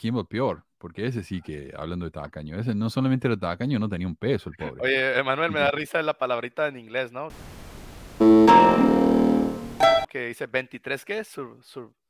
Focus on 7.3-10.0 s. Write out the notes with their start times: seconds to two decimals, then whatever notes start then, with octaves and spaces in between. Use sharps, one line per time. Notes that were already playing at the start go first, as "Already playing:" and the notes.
8.20 A2
8.47 F1 A#3 C4
8.77 D#1
9.80 E5 G5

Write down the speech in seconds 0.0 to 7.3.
Kimball, peor, porque ese sí que, hablando de tacaño, ese no solamente era tacaño, no tenía un peso el pobre. Oye, Emanuel, me da risa la palabrita en inglés, ¿no?